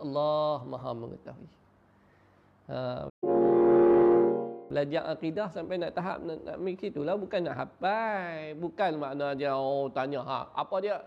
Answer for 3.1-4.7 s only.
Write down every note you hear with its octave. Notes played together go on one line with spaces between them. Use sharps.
C#3 G3 A#3 F4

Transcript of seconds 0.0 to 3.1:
Allah maha mengetahui. Ha,